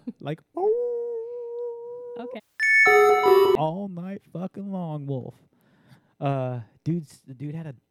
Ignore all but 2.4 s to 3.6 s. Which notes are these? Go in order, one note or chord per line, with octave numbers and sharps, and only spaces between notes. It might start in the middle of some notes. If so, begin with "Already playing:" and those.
A6 C#7
G#4 F#5 E6
F#4 G4 B5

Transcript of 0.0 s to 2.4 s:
like oh, Okay.